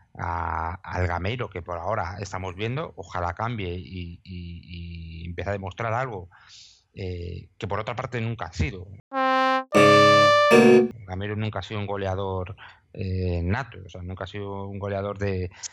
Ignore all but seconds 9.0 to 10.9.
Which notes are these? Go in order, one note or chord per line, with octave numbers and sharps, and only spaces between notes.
C4
G#2 C#3 D5
D2 B2 A#3